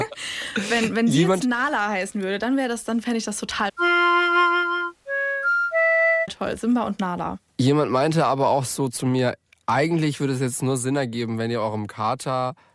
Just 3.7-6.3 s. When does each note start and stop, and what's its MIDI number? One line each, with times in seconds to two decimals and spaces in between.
3.79 4.86 65
3.79 4.86 84
3.79 4.86 89
5.06 5.41 73
5.43 5.65 89
5.71 6.22 76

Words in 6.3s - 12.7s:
toll. Simba und Nala. Jemand meinte aber auch so zu mir, eigentlich würde es jetzt nur Sinn ergeben, wenn ihr eurem Kater